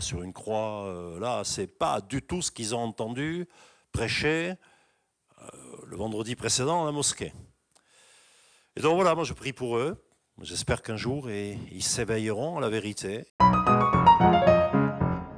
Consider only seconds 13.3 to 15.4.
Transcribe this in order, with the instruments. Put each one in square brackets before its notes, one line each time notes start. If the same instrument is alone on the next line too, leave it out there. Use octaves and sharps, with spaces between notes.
[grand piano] B1 B5
D#6
B2 G#3 D#6
C#6
F1 C#6
A#5
F2 F3 G#3 F#5
F5
C#5
F2 D#5
C#3 G#3
F1